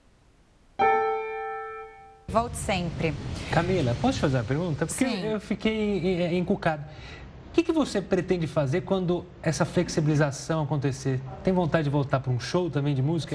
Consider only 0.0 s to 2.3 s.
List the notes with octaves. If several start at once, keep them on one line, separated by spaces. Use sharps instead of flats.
A4 G5